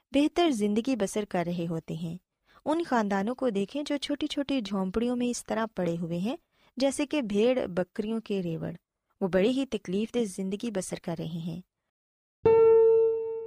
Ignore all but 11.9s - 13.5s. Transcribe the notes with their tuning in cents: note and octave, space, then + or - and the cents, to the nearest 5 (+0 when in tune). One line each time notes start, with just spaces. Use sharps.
A4 +40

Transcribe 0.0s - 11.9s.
बेहतर ज़िंदगी बसर कर रहे होते हैं। उन खानदानों को देखें जो छोटी छोटी झोंपड़ियों में इस तरह पड़े हुए हैं, जैसे कि भेड़, बकरियों के रेवड़। वो बड़ी ही तकलीफ़ दे ज़िंदगी बसर कर रहे हैं।